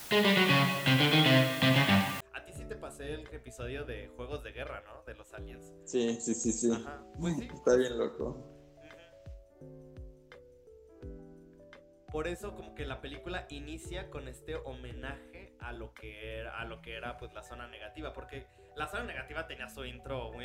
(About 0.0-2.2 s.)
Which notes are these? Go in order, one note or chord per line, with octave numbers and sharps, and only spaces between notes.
G#3
G3
F#3
C#3
C3
D3
D#3
C3
C3
C#3
G2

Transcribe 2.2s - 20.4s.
A ti sí te pasé el episodio de Juegos de Guerra, ¿no? De los aliens. Sí, sí, sí, sí. Ajá. Pues sí. Está bien loco. Por eso como que la película inicia con este homenaje a lo que era, a lo que era pues la zona negativa, porque la zona negativa tenía su intro muy